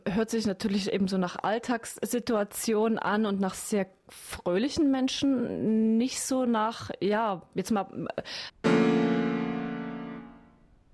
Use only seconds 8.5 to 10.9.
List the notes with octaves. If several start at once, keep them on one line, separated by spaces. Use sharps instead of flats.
D3 F3 A3 A#3 C#4